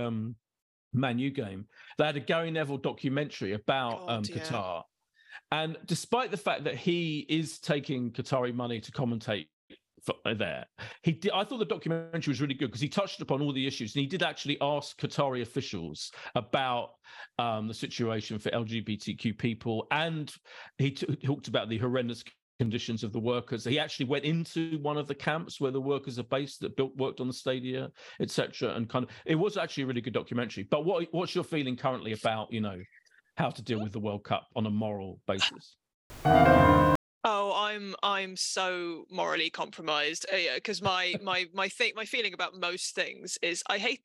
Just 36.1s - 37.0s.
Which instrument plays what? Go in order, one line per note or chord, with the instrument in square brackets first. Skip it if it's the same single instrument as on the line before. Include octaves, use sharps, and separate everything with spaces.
[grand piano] E2 C3 D#3 F#5
F5
C5
G2 D#3